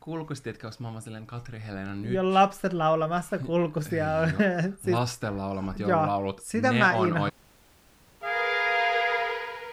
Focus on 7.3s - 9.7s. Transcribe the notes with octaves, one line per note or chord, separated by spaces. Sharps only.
G#4 A#4 B4 F5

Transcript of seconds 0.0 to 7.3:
kulkus, tiedätkö, jos mä oon Katri Helena nyt. Jo lapset laulamassa kulkusia siis- Lasten laulamat joululaulut, sitä ne mä on inhoan.